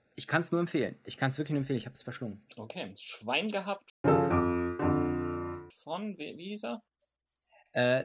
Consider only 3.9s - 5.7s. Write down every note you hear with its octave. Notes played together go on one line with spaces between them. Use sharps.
C#3 F3 C#4 A4
F2 D6
F2 D3